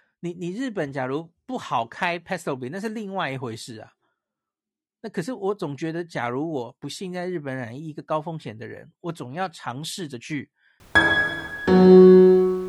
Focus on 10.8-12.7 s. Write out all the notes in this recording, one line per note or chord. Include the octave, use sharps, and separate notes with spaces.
G#6
F#3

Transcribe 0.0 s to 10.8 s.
你你日本假如不好开 Paxlovid，那是另外一回事啊。那可是我总觉得，假如我不幸在日本染疫一个高风险的人，我总要尝试着去